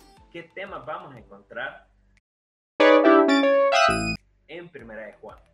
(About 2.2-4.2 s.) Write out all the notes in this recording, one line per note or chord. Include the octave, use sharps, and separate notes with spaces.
D#4 G#4 B4 C#5 D5
D4 E4 G4 E5
C#4 A6 D7
C#5
E5 F5 G5 D#6 E6 F#6
A1 D#7